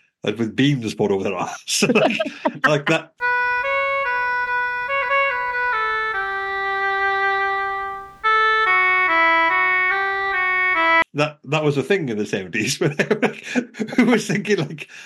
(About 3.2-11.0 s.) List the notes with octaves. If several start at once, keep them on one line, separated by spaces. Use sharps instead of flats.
B4
C#5
B4
B4
C#5
B4
C#5
B4
B4
A4
G4
A4
F#4
E4
F#4
G4
F#4
E4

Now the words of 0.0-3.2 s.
like, with beans poured over their ass. like, like that.